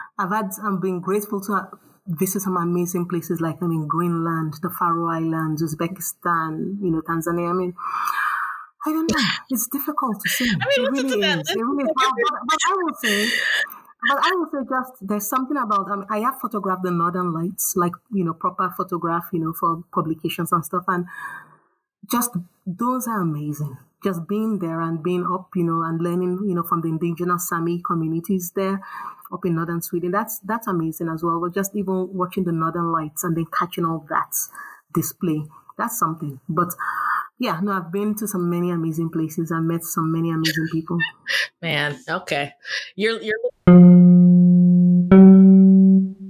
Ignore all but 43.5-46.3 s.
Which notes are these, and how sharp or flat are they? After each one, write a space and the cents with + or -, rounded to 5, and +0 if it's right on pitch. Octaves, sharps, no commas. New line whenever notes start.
F3 +30
G3 -45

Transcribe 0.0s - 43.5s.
I've had, I'm being grateful to visit some amazing places like, I mean, Greenland, the Faroe Islands, Uzbekistan, you know, Tanzania. I mean, I don't know. It's difficult to say. I mean, it really is. It really is. But, but, but, I would say, but I would say just there's something about. I, mean, I have photographed the Northern Lights, like you know, proper photograph, you know, for publications and stuff, and just those are amazing. Just being there and being up, you know, and learning, you know, from the indigenous Sami communities there up in northern Sweden. That's that's amazing as well. But just even watching the Northern Lights and then catching all that display, that's something. But yeah, no, I've been to some many amazing places. and met some many amazing people. Man, okay. Your your